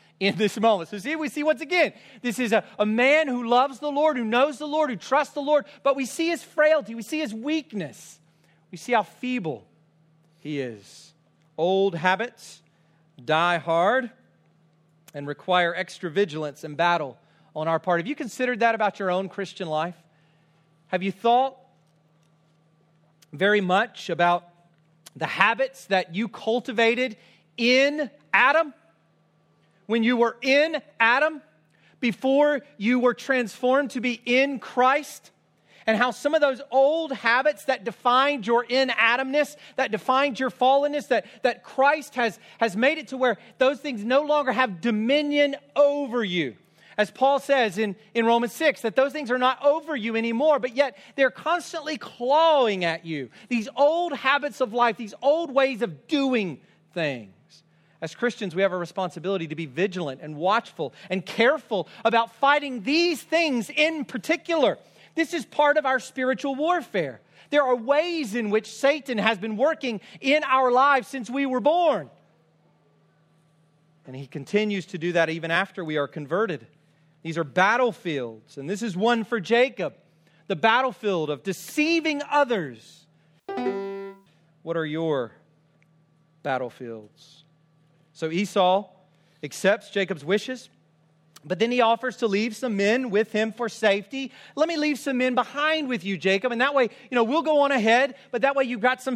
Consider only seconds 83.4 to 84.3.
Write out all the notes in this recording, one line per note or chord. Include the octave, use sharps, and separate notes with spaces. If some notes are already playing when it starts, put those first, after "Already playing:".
G4
B3
G3